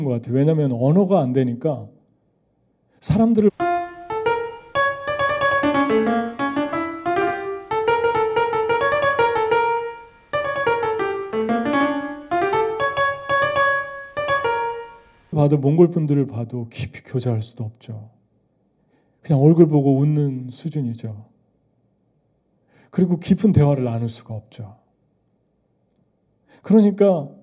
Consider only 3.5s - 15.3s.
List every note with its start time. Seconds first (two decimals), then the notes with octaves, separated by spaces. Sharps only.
3.60 F4
4.10 A4
4.26 A#4
4.75 C#5
5.08 D5
5.19 C#5
5.29 D5
5.41 C#5
5.51 C#5
5.63 D4
5.74 C#4
5.90 A3
6.06 A#3
6.39 C#4
6.56 D4
6.73 E4
7.06 F4
7.16 G4
7.21 F4
7.27 G4
7.71 A4
7.88 A#4
8.04 A#4
8.15 A4
8.36 A#4
8.53 A4
8.69 A#4
8.81 C#5
8.92 D5
9.02 C#5
9.19 A#4
9.35 A4
9.51 A#4
10.33 D5
10.44 C#5
10.56 C#5
10.67 A#4
10.83 A4
10.99 G4
11.33 A3
11.49 A#3
11.65 D4
11.73 C#4
11.80 D4
12.31 F4
12.42 G4
12.53 A4
12.80 C#5
12.97 C#5
13.29 C#5
13.42 D5
13.56 C#5
14.17 D5
14.28 C#5
14.44 A#4